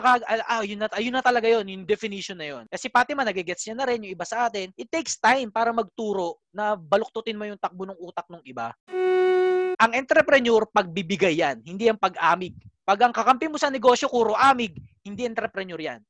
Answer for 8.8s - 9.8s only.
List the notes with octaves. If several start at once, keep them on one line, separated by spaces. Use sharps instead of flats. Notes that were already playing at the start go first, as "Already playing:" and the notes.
F#4